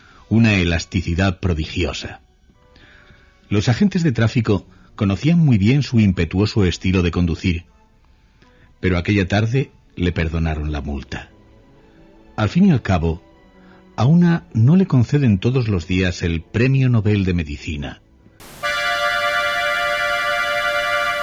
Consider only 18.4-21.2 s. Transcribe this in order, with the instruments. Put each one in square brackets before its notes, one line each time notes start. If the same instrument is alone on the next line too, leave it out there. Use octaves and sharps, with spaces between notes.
[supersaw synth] D5 F5 D6 F#6 G#6 B6